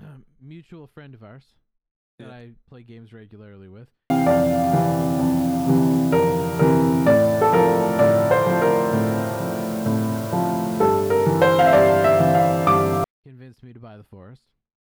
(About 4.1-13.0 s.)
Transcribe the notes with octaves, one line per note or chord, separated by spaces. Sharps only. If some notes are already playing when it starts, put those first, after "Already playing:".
Already playing: C3 E3 F5 G5
F2 D5
C3 E3
F2
C3 E3
F2 A#4
C3 E3 A#4
A2 D5
A4
F3 A#4
A2 D5
C5
F3
A#4
A2
F3
A2
F3
G2 A4
A#4
E3
C5
F5
E5
G2 D5
E5
E3
F5
G2 D6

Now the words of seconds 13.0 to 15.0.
convinced me to buy the Forest.